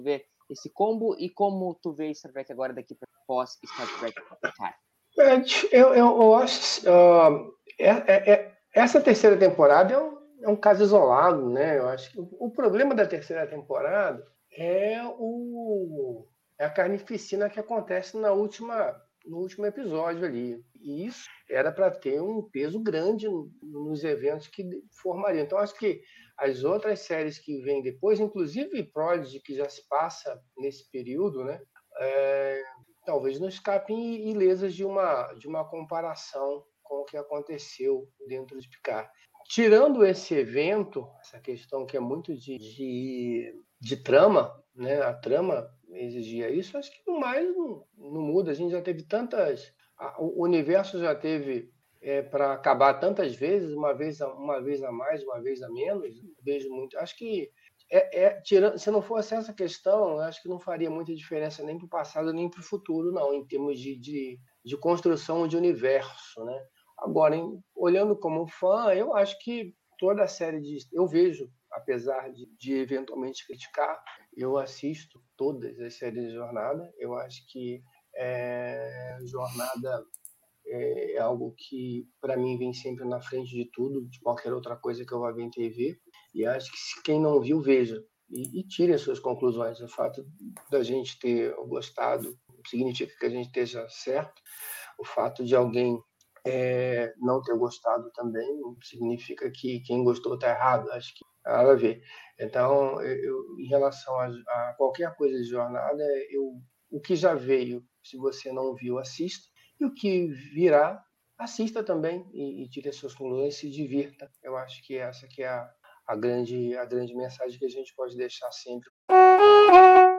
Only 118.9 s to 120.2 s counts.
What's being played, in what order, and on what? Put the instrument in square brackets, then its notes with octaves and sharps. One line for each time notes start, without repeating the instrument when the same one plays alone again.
[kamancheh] F#4
G#4
F#4